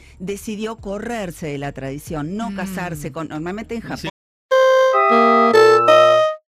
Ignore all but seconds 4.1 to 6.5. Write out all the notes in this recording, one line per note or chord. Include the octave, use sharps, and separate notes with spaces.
C5
G4 E5 D#6
A#3
A#2 A4 E6
D#5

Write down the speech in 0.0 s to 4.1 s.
decidió correrse de la tradición, no casarse con, normalmente en Seguir